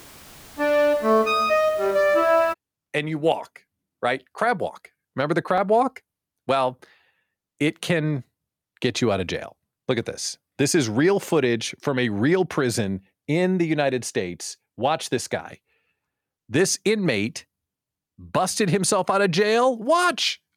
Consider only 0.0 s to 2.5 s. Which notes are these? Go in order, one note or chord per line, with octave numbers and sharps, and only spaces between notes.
D4
A3
D#6
D#5
G3
D5
E4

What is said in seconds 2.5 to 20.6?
and you walk, right? Crab walk. Remember the crab walk? Well, it can get you out of jail. Look at this. This is real footage from a real prison in the United States. Watch this guy. This inmate busted himself out of jail. Watch.